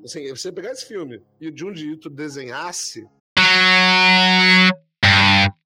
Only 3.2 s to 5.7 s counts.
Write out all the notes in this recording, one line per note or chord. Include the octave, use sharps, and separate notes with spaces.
F#3
G2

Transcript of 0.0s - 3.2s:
assim, você pegar esse filme e o Junji Ito desenhasse,